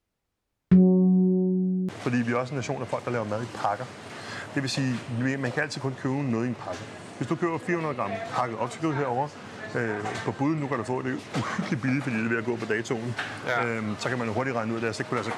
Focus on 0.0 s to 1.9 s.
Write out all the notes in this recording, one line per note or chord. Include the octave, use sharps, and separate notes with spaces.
F#3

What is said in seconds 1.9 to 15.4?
Fordi vi er også en nation af folk, der laver mad i pakker. Det vil sige, man kan altid kun købe noget i en pakke. Hvis du køber 400 gram pakket oksekød herover øh, på bud, nu kan du få det uhyggeligt billigt, fordi det er ved at gå på datoen. Ja. Øhm, så kan man jo hurtigt regne ud, at det altså ikke kunne lade sig